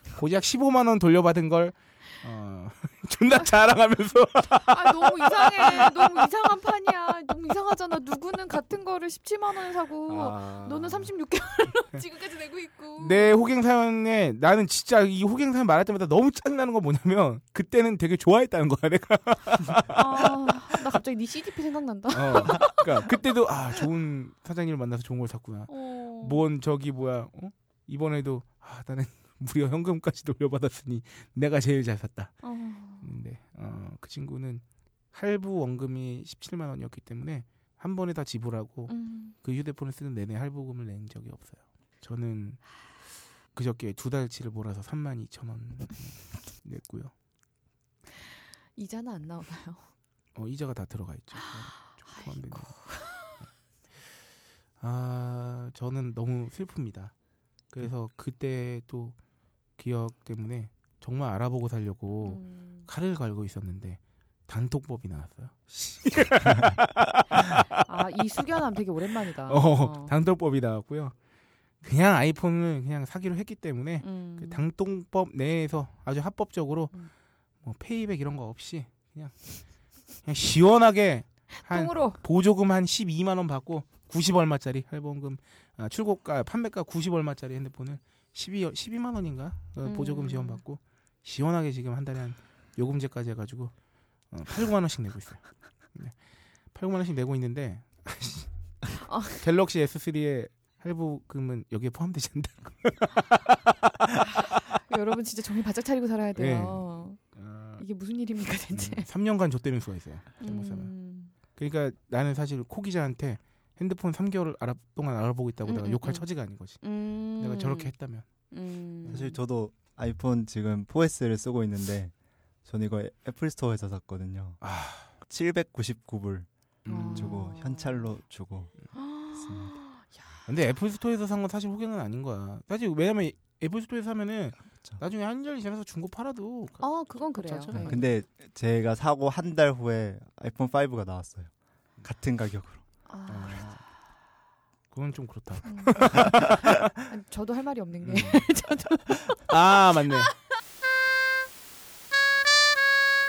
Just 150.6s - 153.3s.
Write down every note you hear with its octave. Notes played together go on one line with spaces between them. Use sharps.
C5
C#5
D5
C#5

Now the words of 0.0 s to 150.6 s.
고작 15만 원 돌려받은 걸 어, 존나 자랑하면서 아 너무 이상해. 너무 이상한 판이야. 너무 이상하잖아. 누구는 같은 거를 17만 원에 사고 아. 너는 36개월로 지금까지 내고 있고. 내 호갱 사연에 나는 진짜 이 호갱 사연 말할 때마다 너무 짜증나는 건 뭐냐면 그때는 되게 좋아했다는 거야 내가 아, 나 갑자기 네 CDP 생각난다. 어, 그러니까 그때도 아 좋은 사장님을 만나서 좋은 걸 샀구나 어. 뭔 저기 뭐야 어? 이번에도 아 나는 무려 현금까지 돌려받았으니 내가 제일 잘 샀다 어. 근데 어, 그 친구는 할부 원금이 17만 원이었기 때문에 한 번에 다 지불하고 음. 그 휴대폰을 쓰는 내내 할부금을 낸 적이 없어요. 저는 그저께 두 달치를 몰아서 3만 2천 원 냈고요. 이자는 안 나오나요? 어, 이자가 다 들어가 있죠. 좀 포함되는. 아, 저는 너무 슬픕니다. 그래서 그때 또 기억 때문에 정말 알아보고 살려고 음. 칼을 갈고 있었는데 단톡법이 나왔어요. 아, 이 수견함 되게 오랜만이다. 어, 단톡법이 나왔고요. 그냥 아이폰을 그냥 사기로 했기 때문에 음. 그 당통법 내에서 아주 합법적으로 음. 뭐 페이백 이런 거 없이 그냥 그냥 시원하게 한 똥으로. 보조금 한 12만 원 받고 90 얼마짜리 할부금 아, 출고가 판매가 90 얼마짜리 핸드폰을 12 12만 원인가 어, 음. 보조금 지원 받고 시원하게 지금 한 달에 한 요금제까지 해가지고 어, 8, 9만 원씩 내고 있어요. 네. 8, 9만 원씩 내고 있는데 어. 갤럭시 S3의 할부금은 여기에 포함되지 않는다. 여러분 진짜 정신 바짝 차리고 살아야 돼요. 어, 이게 무슨 일입니까 대체? 음, 3년간 좆되는 수가 있어요. 잘못 사면. 음. 그러니까 나는 사실 코 기자한테 핸드폰 3개월 알아, 동안 알아보고 있다고 음, 내가 음, 욕할 음. 처지가 아닌 거지. 음. 내가 저렇게 했다면. 음. 사실 저도 아이폰 지금 4S를 쓰고 있는데 전 이거 애플 스토어에서 샀거든요. 아, 799불 음. 주고 현찰로 주고 했습니다. 근데 애플 스토어에서 산 건 사실 호갱은 아닌 거야. 사실 왜냐면 애플 스토어에서 사면은 그렇죠. 나중에 한참이 지나서 중고 팔아도 어, 그건 그래요. 네. 근데 제가 사고 한 달 후에 아이폰 5가 나왔어요. 같은 가격으로. 아, 어, 그건 좀 그렇다. 음. 아니, 저도 할 말이 없는 게 음. 저도 아 맞네.